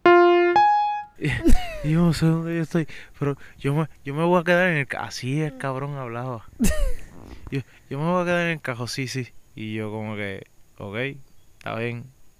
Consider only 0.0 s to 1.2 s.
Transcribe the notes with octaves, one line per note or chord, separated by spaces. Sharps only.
F4
G#5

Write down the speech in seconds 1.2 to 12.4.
Y yo no sé dónde yo estoy. Pero yo me, yo me voy a quedar en el carro. Así el cabrón hablaba. Yo, yo me voy a quedar en el cajo, sí, sí. Y yo como que, ok, está bien.